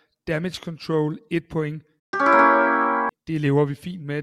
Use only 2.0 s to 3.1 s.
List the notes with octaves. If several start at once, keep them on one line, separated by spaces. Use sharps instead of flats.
G4
C#4
E4
A#3
C#4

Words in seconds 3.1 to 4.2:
det lever vi fint med.